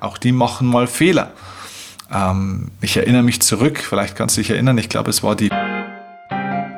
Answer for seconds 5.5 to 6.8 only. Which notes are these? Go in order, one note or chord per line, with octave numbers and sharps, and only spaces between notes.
G3 A#3 F4 G#4 C5 F5
C#3 G3 C4 G4 G5
F5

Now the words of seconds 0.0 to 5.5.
Auch die machen mal Fehler. Ähm, ich erinnere mich zurück, vielleicht kannst du dich erinnern, ich glaube, es war die